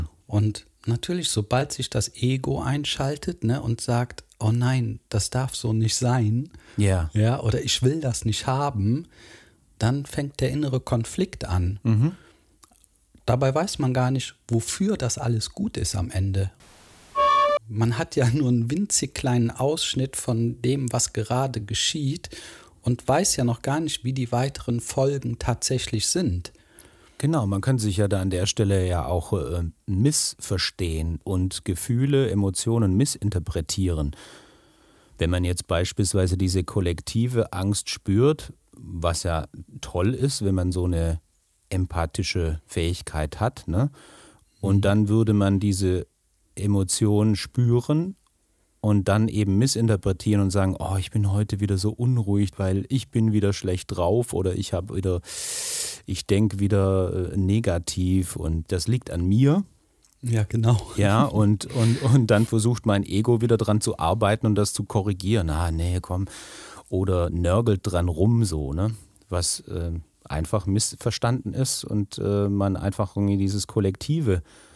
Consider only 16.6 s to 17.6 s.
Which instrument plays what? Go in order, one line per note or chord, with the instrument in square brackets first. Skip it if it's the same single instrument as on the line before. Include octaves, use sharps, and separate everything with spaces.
[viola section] D5 [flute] C#6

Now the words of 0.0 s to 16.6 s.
Und natürlich, sobald sich das Ego einschaltet ne, und sagt, oh nein, das darf so nicht sein, Ja. ja, oder ich will das nicht haben, dann fängt der innere Konflikt an. Dabei weiß man gar nicht, wofür das alles gut ist am Ende.